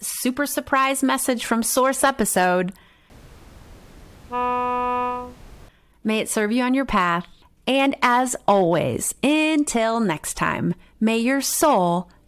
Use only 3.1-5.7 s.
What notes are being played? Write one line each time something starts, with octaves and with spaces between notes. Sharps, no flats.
B3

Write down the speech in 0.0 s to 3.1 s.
super surprise message from Source episode.